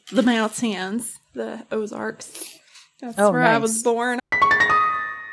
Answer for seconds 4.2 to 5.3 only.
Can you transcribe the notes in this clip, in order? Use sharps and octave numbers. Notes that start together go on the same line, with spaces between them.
B6
C#6
A6
A#6
D#6